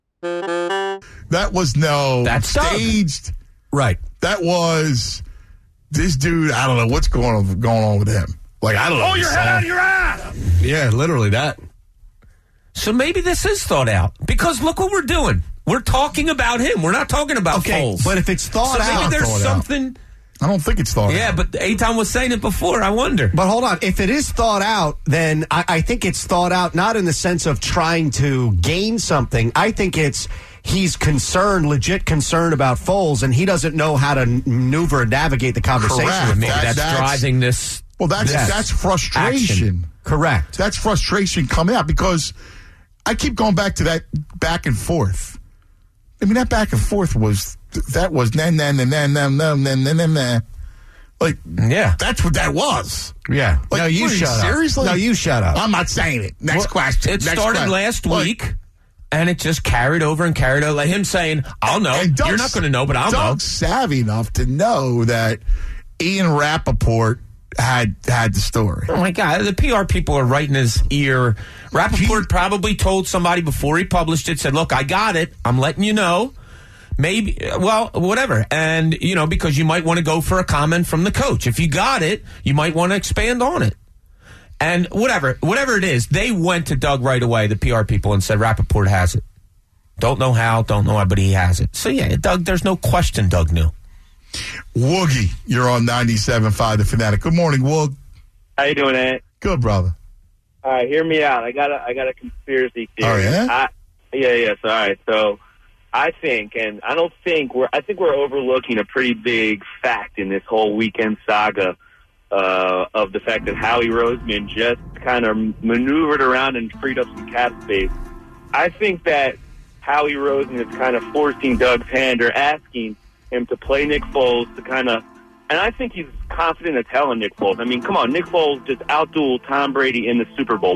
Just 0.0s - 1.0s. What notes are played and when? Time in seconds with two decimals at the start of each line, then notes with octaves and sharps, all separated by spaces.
0.23 F3
0.42 G3
0.47 F3
0.70 G3